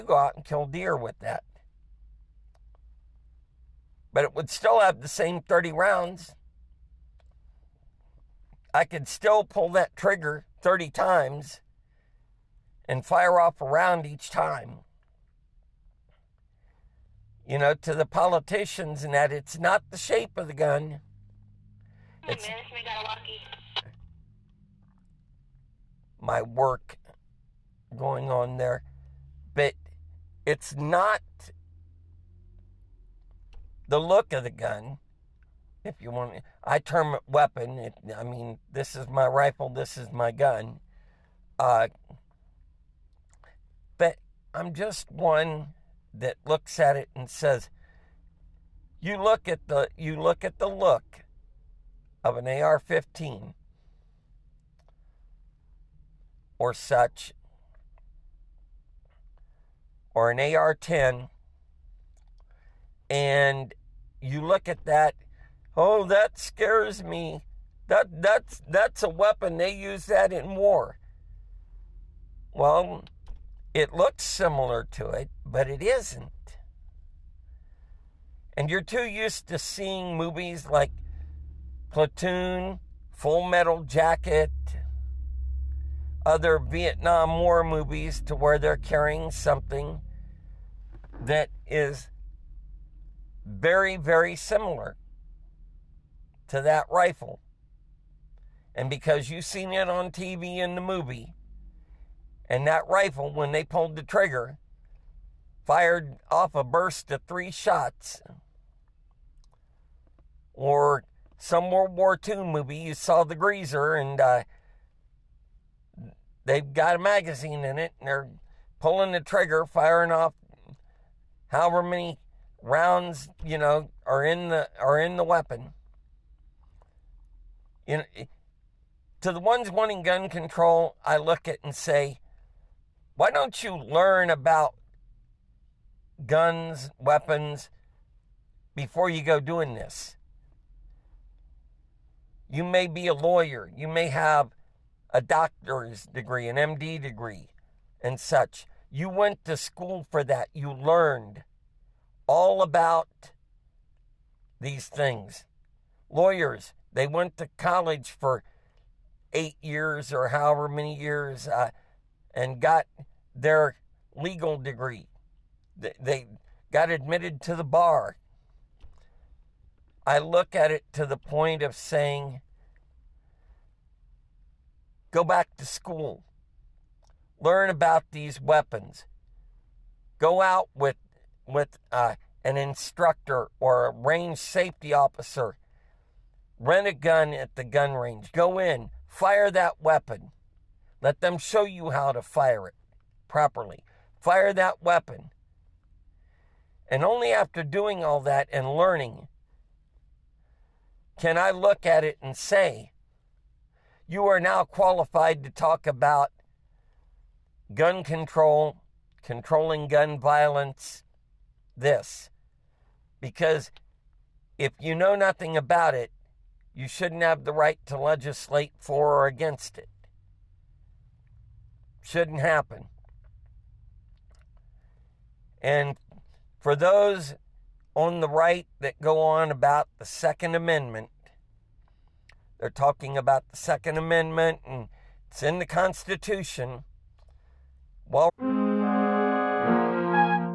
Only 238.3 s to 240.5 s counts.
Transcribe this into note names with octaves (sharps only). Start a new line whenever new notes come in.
G#3 C4
G#4 D5 F#5
F3 A#3
G#5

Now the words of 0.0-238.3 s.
go out and kill deer with that. But it would still have the same 30 rounds. I could still pull that trigger 30 times and fire off a round each time you know, to the politicians and that it's not the shape of the gun. Hey, it's man, got a my work going on there. But it's not the look of the gun. If you want, I term it weapon. It, I mean, this is my rifle. This is my gun. Uh, but I'm just one that looks at it and says, you look at the you look at the look of an AR-15 or such or an AR-10 and you look at that oh that scares me. That that's that's a weapon. They use that in war. Well it looks similar to it, but it isn't. And you're too used to seeing movies like Platoon, Full Metal Jacket, other Vietnam War movies to where they're carrying something that is very, very similar to that rifle. And because you've seen it on TV in the movie, and that rifle, when they pulled the trigger, fired off a burst of three shots. Or some World War II movie, you saw the greaser and uh, they've got a magazine in it and they're pulling the trigger, firing off however many rounds, you know, are in the are in the weapon. You know, to the ones wanting gun control, I look at and say, why don't you learn about guns, weapons before you go doing this? You may be a lawyer, you may have a doctor's degree, an MD degree, and such. You went to school for that. You learned all about these things. Lawyers, they went to college for eight years or however many years. Uh, and got their legal degree. They got admitted to the bar. I look at it to the point of saying, go back to school, learn about these weapons, go out with with uh, an instructor or a range safety officer, rent a gun at the gun range, go in, fire that weapon, let them show you how to fire it properly. Fire that weapon. And only after doing all that and learning can I look at it and say, you are now qualified to talk about gun control, controlling gun violence, this. Because if you know nothing about it, you shouldn't have the right to legislate for or against it. Shouldn't happen. And for those on the right that go on about the Second Amendment, they're talking about the Second Amendment and it's in the Constitution. Well